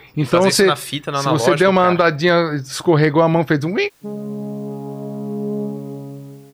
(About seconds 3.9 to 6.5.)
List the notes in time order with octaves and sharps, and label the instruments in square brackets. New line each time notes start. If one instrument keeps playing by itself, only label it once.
[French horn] C#3 [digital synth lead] G#3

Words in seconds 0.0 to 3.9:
Então Fazer você, na fita, na se você der uma cara. andadinha, escorregou a mão, fez um,